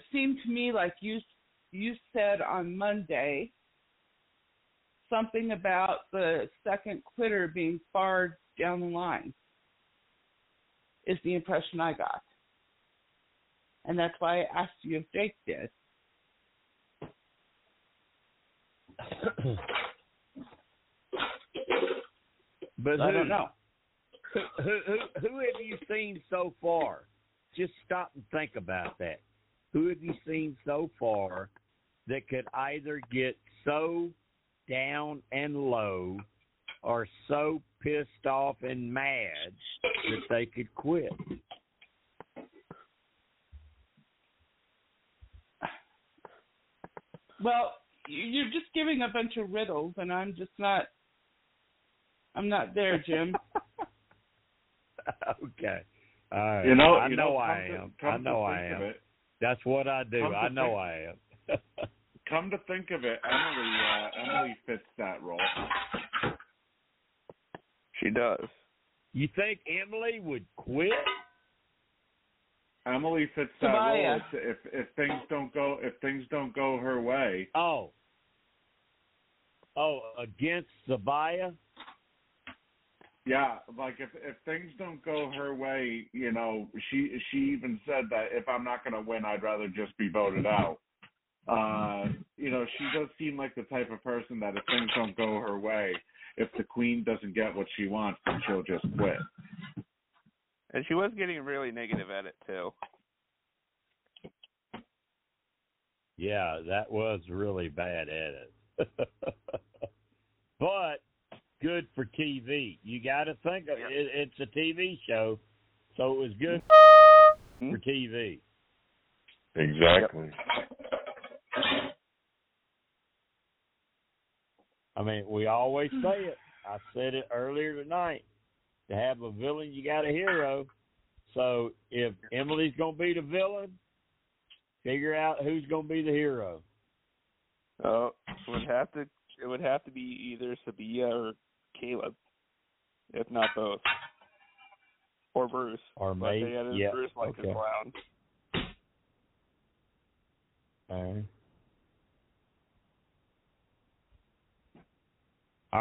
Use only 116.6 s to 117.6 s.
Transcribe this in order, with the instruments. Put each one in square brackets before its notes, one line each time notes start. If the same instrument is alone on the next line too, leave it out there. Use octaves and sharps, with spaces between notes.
[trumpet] D#5